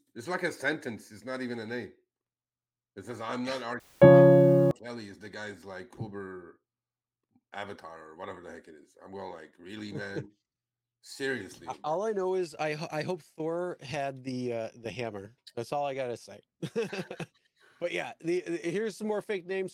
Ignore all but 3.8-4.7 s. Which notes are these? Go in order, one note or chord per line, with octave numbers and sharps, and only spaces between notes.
C#3 F3 C#5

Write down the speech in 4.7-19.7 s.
Kelly." Is the guy's like Uber avatar or whatever the heck it is? I'm going like, really, man? Seriously? All I know is I I hope Thor had the uh, the hammer. That's all I gotta say. but yeah, the, the- here's some more fake names.